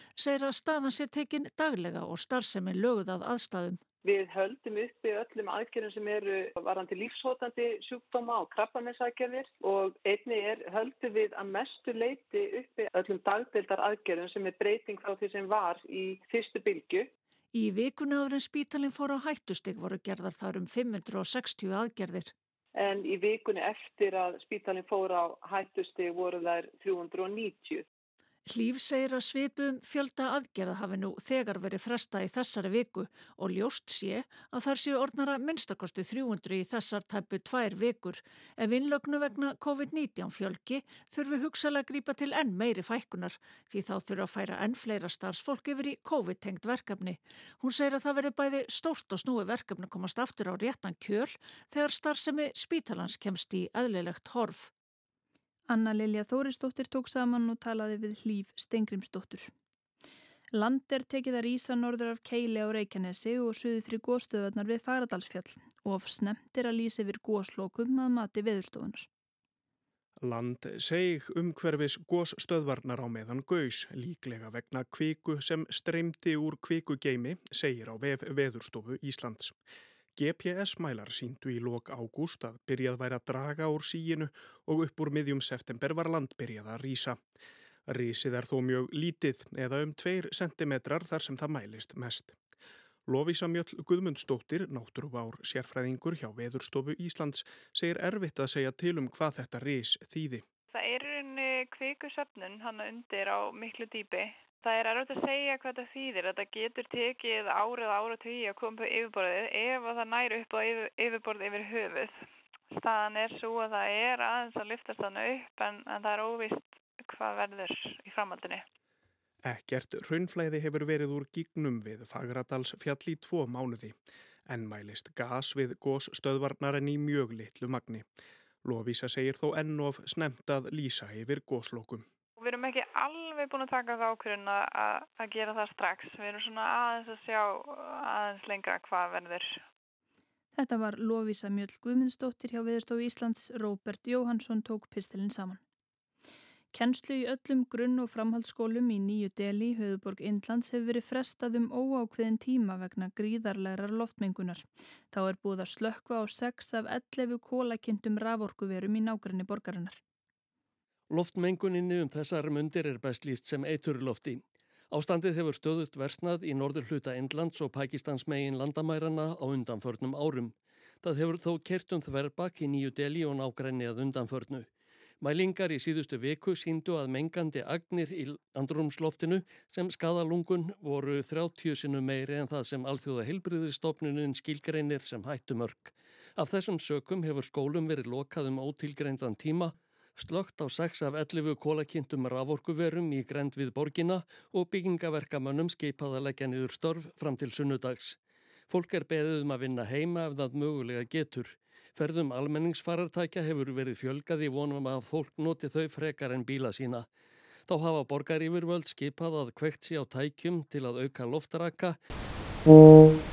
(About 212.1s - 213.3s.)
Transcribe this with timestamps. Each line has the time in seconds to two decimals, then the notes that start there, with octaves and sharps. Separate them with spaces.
212.67 D#3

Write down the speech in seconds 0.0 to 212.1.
segir að staðan sé tekin daglega og starfsemi löguð að aðstæðum. Við höldum uppi öllum aðgerðum sem eru varandi lífshótandi sjúkdóma og krabbamessaðgerðir og einni er höldum við að mestu leiti uppi öllum dagdeildar aðgerðum sem er breyting frá því sem var í fyrstu bylgu. Í vikuna áður en spítalinn fór á hættustig voru gerðar þar um 560 aðgerðir. En í vikunni eftir að spítalinn fór á hættustig voru þær 390. Hlýf segir að svipum fjölda aðgerða hafi nú þegar verið fresta í þessari viku og ljóst sé að þar séu orðnara minnstakostu 300 í þessar tæpu tvær vikur. Ef innlögnu vegna COVID-19 fjölgi þurfi hugsalega að grípa til enn meiri fækkunar því þá þurfa að færa enn fleira starfsfólk yfir í COVID-tengt verkefni. Hún segir að það veri bæði stórt og snúi verkefni komast aftur á réttan kjöl þegar starfsemi spítalans kemst í aðlilegt horf. Anna Lilja Þóristóttir tók saman og talaði við Hlýf Stengrimsdóttur. Land er tekið að rýsa norður af Keili á Reykjanesi og suði fyrir góðstöðunar við Fagradalsfjall og snemtir að lýsa yfir góðslokum að mati veðurstofunar. Land seg umhverfis góðstöðvarnar á meðan gaus, líklega vegna kviku sem streymdi úr kvikugeimi, segir á vef veðurstofu Íslands. GPS-mælar síndu í lok ágúst að byrjað væri að draga úr síinu og upp úr miðjum september var land byrjað að rýsa. Rísið er þó mjög lítið eða um 2 cm þar sem það mælist mest. Lofísa Mjöll Guðmundsdóttir, náttúruvár sérfræðingur hjá Veðurstofu Íslands, segir erfitt að segja til um hvað þetta rís þýði. Það er unni kvikusöfnun hann undir á miklu dýpi Það er erfitt að segja hvað það þýðir. Þetta getur tekið árið ára tíu að koma upp yfirborðið ef það næri upp á yfir, yfirborðið yfir höfuð. Staðan er svo að það er aðeins að lyftast þannig upp en, en það er óvist hvað verður í framhaldinni. Ekkert raunflæði hefur verið úr gígnum við Fagradals fjall í tvo mánuði en mælist gas við gósstöðvarnar en í mjög litlu magni. Lofísa segir þó enn of snemt að lýsa yfir góslokum. Við erum ekki alveg búin að taka það ákveðin að gera það strax. Við erum svona aðeins að sjá aðeins lengra hvað verður. Þetta var Lofísa Mjöld Guðmundsdóttir hjá Viðstofu Íslands. Róbert Jóhansson tók pistilinn saman. Kennslu í öllum grunn- og framhaldsskólum í nýju deli, höfuborg Indlands, hefur verið frestað um óákveðin tíma vegna gríðarlegar loftmengunar. Þá er búið að slökka á 6 af 11 kólakindum raforkuverum í nákvæmni borgarinnar. Loftmenguninni um þessar mundir er best líst sem eiturlofti. Ástandið hefur stöðut versnað í norður hluta Indlands og Pakistans megin landamærarna á undanförnum árum. Það hefur þó kertum þverbak í nýju deli og nágræni að undanförnu. Mælingar í síðustu viku síndu að mengandi agnir í andrumsloftinu sem skadalungun voru 30 sinu meiri en það sem alþjóða heilbriðistofnunin skilgreinir sem hættumörk. Af þessum sökum hefur skólum verið lokað um ótilgreindan tíma slögt á 6 af 11 kólakynntum raforkuverum í grend við borgina og byggingaverkamönnum skipað að leggja niður störf fram til sunnudags. Fólk er beðið um að vinna heima ef það mögulega getur. Ferðum almenningsfarartækja hefur verið fjölgað í vonum að fólk noti þau frekar en bíla sína. Þá hafa borgarífurvöld skipað að kvekt sí á tækjum til að auka loftaraka